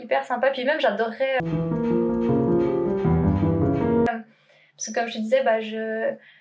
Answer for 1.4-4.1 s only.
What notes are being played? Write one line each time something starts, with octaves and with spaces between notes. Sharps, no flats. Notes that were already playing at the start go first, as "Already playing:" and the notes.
Already playing: E3
E3
A#3
F3
A#3
C#3
F3
G4
G3
E2
G2
E3
C#3
A#3